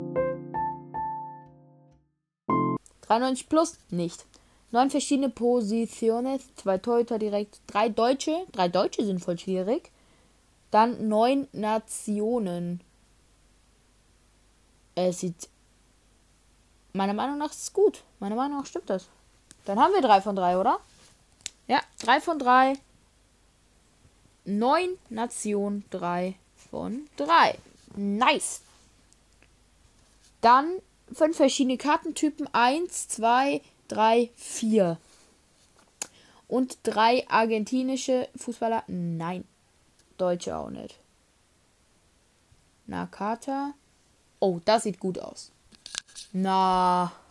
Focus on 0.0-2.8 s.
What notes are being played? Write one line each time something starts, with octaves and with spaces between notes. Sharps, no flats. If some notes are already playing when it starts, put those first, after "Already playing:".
Already playing: D3 F3 C4 D#4
C5
A5
A5
C3 F3 A3 D#4 C6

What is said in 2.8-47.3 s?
93 plus nicht. Neun verschiedene Positionen, zwei Torhüter direkt, drei Deutsche. Drei Deutsche sind voll schwierig. Dann neun Nationen. Es sieht. Meiner Meinung nach ist gut. Meiner Meinung nach stimmt das. Dann haben wir drei von drei, oder? Ja, drei von drei. 9 Nation 3 von 3. Nice. Dann fünf verschiedene Kartentypen. 1, 2, 3, 4. Und drei argentinische Fußballer. Nein. Deutsche auch nicht. Nakata. Oh, das sieht gut aus. Na.